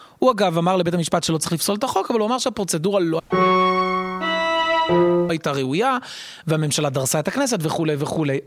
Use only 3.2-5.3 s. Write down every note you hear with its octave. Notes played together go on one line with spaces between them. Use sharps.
F#3 C#6
E4 B5
F3